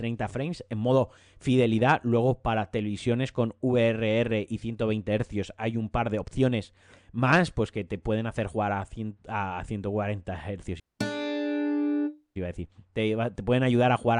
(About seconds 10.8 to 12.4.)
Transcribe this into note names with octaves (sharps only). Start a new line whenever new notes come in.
D4 G#4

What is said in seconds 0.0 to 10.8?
30 frames en modo fidelidad. Luego para televisiones con VRR y 120 Hz hay un par de opciones más, pues que te pueden hacer jugar a, a 140 Hz,